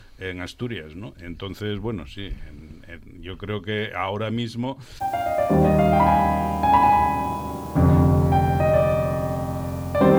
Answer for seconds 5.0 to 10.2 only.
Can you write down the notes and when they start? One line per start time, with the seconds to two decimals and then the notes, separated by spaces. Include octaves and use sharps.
5.01 G5
5.13 F5
5.26 D#5
5.38 D5
5.50 D#2 D#3 G3 C5
5.65 D#5
5.79 F5
5.93 G5
6.00 B5
6.07 G#5
6.63 G#5
6.73 B5
6.83 G#5
7.75 F1 F2 D3
8.32 G5
8.60 D#5
8.74 D5
9.95 D5
10.00 D#3 G3 C4 C5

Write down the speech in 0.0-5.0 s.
en Asturias, ¿no? Entonces, bueno, sí, en- yo creo que ahora mismo